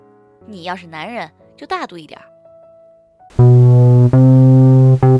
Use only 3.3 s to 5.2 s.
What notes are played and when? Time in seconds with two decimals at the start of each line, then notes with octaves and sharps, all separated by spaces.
3.39 B2
4.13 C3
5.03 C3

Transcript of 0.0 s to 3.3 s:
：“你要是男人，就大度一点。”